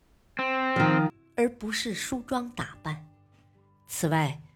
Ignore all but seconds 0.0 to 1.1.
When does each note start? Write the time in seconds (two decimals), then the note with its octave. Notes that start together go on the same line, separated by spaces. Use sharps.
0.39 C4
0.76 D#3 F3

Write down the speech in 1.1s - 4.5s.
而不是梳妆打扮。此外，